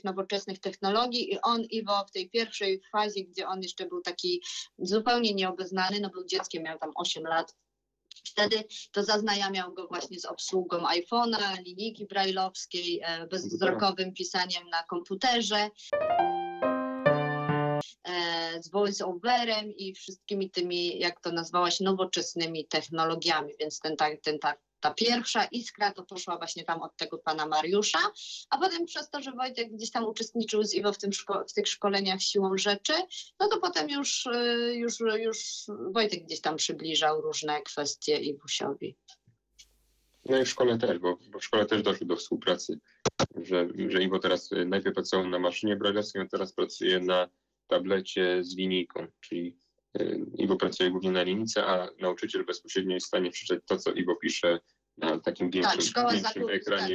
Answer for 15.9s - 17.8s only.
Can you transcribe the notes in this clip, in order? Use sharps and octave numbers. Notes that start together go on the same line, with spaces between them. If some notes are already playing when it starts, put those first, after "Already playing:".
D5
D#5
F5
F3 G5
C4 D#5
D3 D5
D3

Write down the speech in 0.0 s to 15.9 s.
nowoczesnych technologii. I on Iwo w tej pierwszej fazie, gdzie on jeszcze był taki zupełnie nieobeznany, no był dzieckiem, miał tam 8 lat, Wtedy to zaznajamiał go właśnie z obsługą iPhone'a, linijki brajlowskiej, e, bezwzrokowym pisaniem na komputerze,